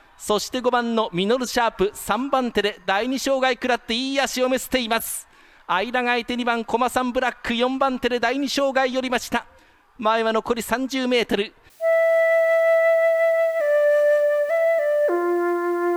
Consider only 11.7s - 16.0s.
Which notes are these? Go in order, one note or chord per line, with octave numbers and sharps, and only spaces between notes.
E5
D5
E5
D5
F4